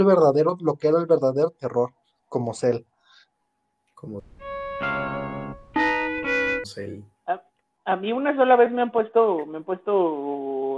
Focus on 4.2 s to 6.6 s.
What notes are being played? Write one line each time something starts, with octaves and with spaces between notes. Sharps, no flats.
C#5
C#2 C3 F5
D#4 B4 D#5 A#5
C#4 B4